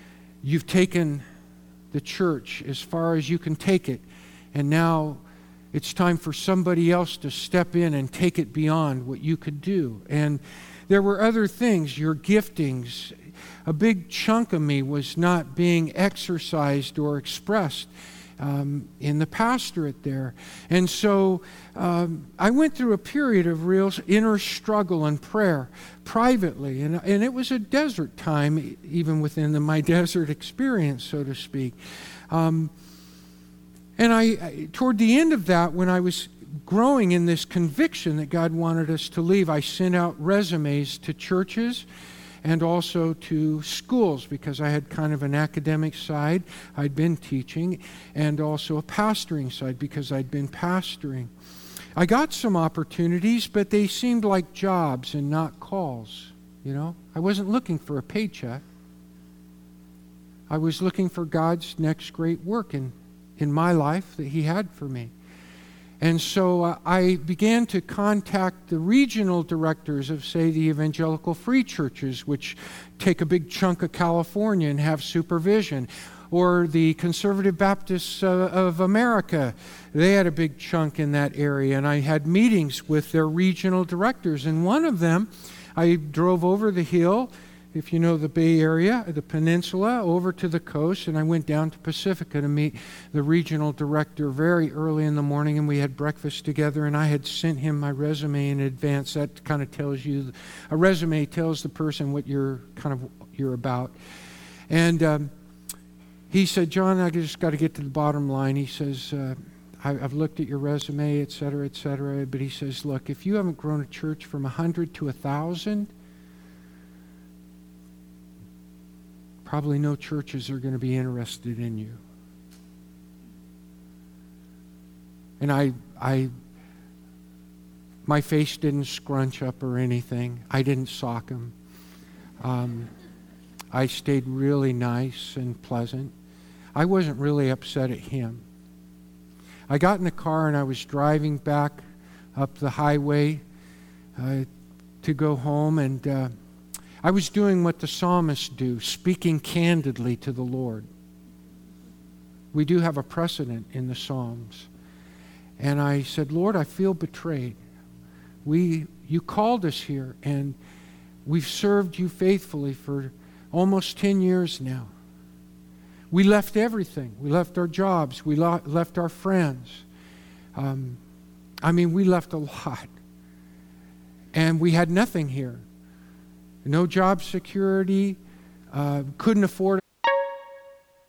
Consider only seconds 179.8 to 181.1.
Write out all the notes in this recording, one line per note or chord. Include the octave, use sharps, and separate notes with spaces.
C#5 A#5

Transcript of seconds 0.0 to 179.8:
you've taken the church as far as you can take it, and now It's time for somebody else to step in and take it beyond what you could do. And there were other things, your giftings. A big chunk of me was not being exercised or expressed um, in the pastorate there. And so um, I went through a period of real inner struggle and prayer privately. And, and it was a desert time, even within the, my desert experience, so to speak. Um, and I, toward the end of that, when I was growing in this conviction that God wanted us to leave, I sent out resumes to churches and also to schools because I had kind of an academic side, I'd been teaching, and also a pastoring side because I'd been pastoring. I got some opportunities, but they seemed like jobs and not calls. You know, I wasn't looking for a paycheck. I was looking for God's next great work in, in my life that He had for me. And so uh, I began to contact the regional directors of, say, the evangelical free churches, which take a big chunk of California and have supervision, or the Conservative Baptists uh, of America. They had a big chunk in that area, and I had meetings with their regional directors. And one of them, I drove over the hill if you know the Bay Area, the peninsula, over to the coast, and I went down to Pacifica to meet the regional director very early in the morning, and we had breakfast together, and I had sent him my resume in advance. That kind of tells you, a resume tells the person what you're kind of you're about. And um, he said, John, I just got to get to the bottom line. He says, uh, I, have looked at your resume, et cetera, et cetera. But he says, look, if you haven't grown a church from a 100 to a 1,000, probably no churches are going to be interested in you. And I, I, my face didn't scrunch up or anything. I didn't sock him. Um, I stayed really nice and pleasant. I wasn't really upset at him. I got in the car and I was driving back up the highway uh, to go home, and uh, I was doing what the psalmists do, speaking candidly to the Lord. We do have a precedent in the Psalms. And I said, Lord, I feel betrayed. We, you called us here, and we've served you faithfully for almost 10 years now. We left everything. We left our jobs. We lo- left our friends. Um, I mean, we left a lot. And we had nothing here no job security, uh, couldn't afford